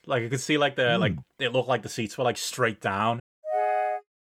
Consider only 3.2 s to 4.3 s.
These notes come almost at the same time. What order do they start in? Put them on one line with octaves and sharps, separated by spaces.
D#5 F#5 G#4